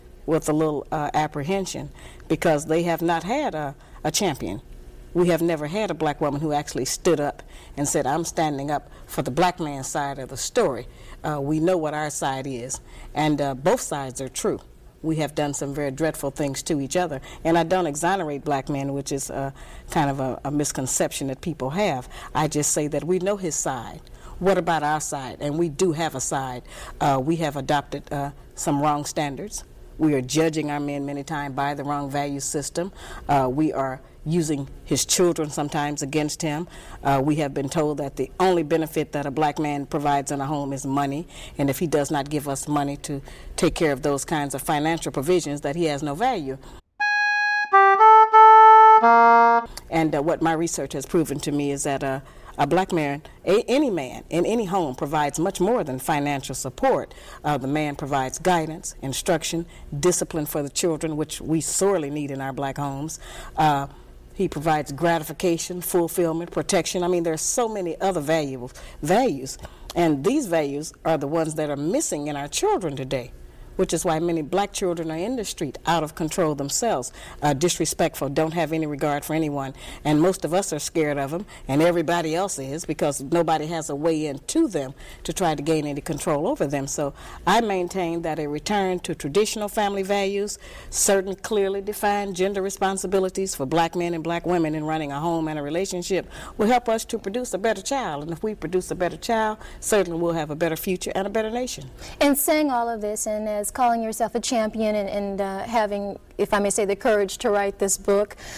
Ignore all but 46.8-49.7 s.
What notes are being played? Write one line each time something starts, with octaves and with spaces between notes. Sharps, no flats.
G#5
G4
A4
A4
A#3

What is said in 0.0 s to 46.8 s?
with a little uh, apprehension because they have not had a, a champion. We have never had a black woman who actually stood up and said, I'm standing up for the black man's side of the story. Uh, we know what our side is, and uh, both sides are true we have done some very dreadful things to each other. And I don't exonerate black men, which is a, kind of a, a misconception that people have. I just say that we know his side. What about our side? And we do have a side. Uh, we have adopted uh, some wrong standards. We are judging our men many times by the wrong value system. Uh, we are using his children sometimes against him. Uh, we have been told that the only benefit that a black man provides in a home is money, and if he does not give us money to take care of those kinds of financial provisions, that he has no value.